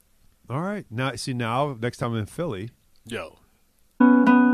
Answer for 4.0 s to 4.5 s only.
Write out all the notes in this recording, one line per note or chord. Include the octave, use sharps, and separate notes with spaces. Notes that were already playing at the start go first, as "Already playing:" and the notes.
Already playing: B3 C#4
B3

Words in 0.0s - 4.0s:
All right. Now, see, now next time I'm in Philly, Yo,